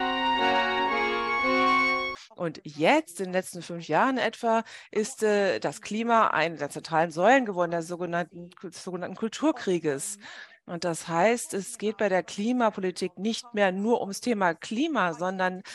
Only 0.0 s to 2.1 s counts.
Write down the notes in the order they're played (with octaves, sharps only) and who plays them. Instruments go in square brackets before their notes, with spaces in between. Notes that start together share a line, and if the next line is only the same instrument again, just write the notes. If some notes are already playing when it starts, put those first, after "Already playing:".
Already playing: [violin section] C4 F#4 A#5
A#3 C#4 F#4
A#3 F4 G#4 C#6
C4 F#4